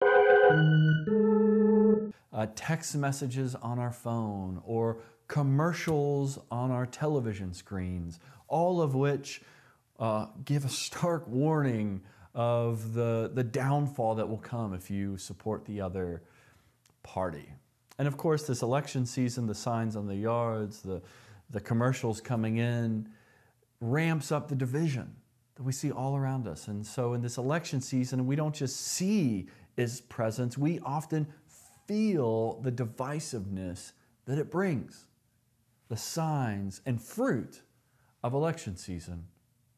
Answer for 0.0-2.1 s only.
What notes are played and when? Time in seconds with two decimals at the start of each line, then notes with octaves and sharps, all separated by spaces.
0.02 G#4 B4 C5 F#5 G5
0.50 D#3 F#6
1.07 G#3 A4